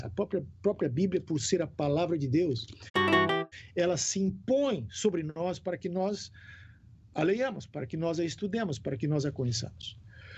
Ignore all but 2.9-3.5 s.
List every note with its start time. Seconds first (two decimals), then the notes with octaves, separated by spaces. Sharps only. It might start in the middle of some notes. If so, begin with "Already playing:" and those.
2.95 G2 F#4
3.08 E4
3.12 E3 F#4
3.29 G4